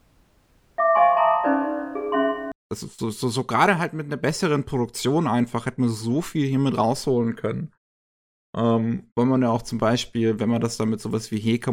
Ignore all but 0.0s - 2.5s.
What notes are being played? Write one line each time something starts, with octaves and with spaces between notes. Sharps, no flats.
E5 D6
C5 D#5 F5 G#5 C6 C#6
E5 A5 A#5 C6 D6 D#6
C#4 D#4 B4 C5 D5
G#4
C#4 E5 C6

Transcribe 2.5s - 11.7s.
also so, so, so gerade halt mit einer besseren Produktion einfach, hätte man so viel hier mit rausholen können. Ähm, weil man ja auch zum Beispiel, wenn man das dann mit sowas wie Heka